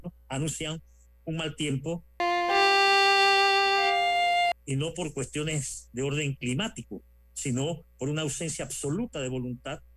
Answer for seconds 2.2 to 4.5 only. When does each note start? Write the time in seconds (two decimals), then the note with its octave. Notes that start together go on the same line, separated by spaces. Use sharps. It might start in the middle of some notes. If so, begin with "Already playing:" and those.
Already playing: F4
2.51 G4
3.80 F5